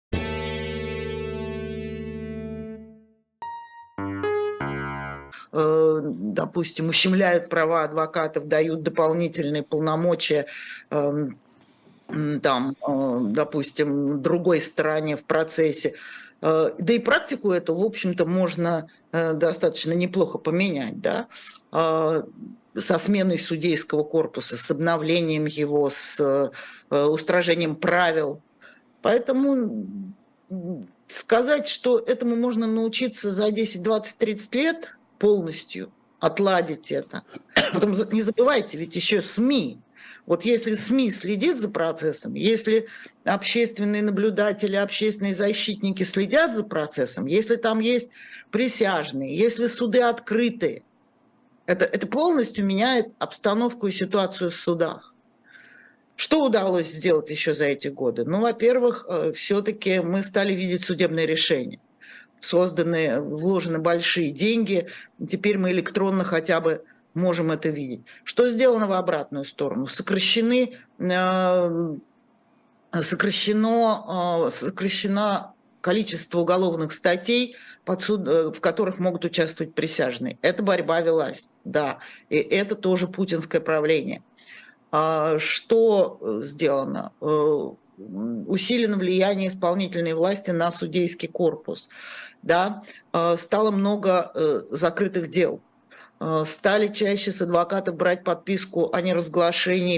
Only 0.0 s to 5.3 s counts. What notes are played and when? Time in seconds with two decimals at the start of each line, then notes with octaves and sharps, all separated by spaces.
0.13 D#2 A3 A4
3.42 A#5
3.98 G2
4.23 G#4
4.60 C#2